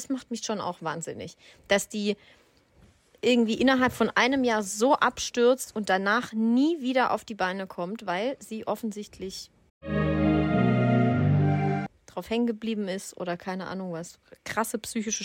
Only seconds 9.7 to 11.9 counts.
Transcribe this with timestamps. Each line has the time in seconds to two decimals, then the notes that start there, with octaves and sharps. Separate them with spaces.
9.81 D#2 D#3 G#3 C#5 D#5
10.12 D#5 F5
10.44 B2 F#3 A3
11.07 G2 D3 G3
11.38 F5 G5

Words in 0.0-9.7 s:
das macht mich schon auch wahnsinnig, dass die irgendwie innerhalb von einem Jahr so abstürzt und danach nie wieder auf die Beine kommt, weil sie offensichtlich